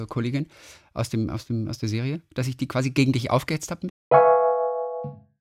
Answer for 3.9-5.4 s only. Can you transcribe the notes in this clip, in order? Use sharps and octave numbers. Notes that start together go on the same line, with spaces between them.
B4 E5 F5 G#5 C#6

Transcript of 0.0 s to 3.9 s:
äh Kollegin, aus, dem, aus, dem, aus der Serie, dass ich die quasi gegen dich aufgehetzt habe?